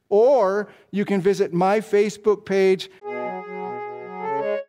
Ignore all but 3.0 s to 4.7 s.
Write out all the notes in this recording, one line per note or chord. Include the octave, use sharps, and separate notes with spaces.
B2 G#4
F#3
F#3
B2
B2
F#3
C#3 A4
G#3 C#5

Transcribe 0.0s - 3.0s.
Or you can visit my Facebook page.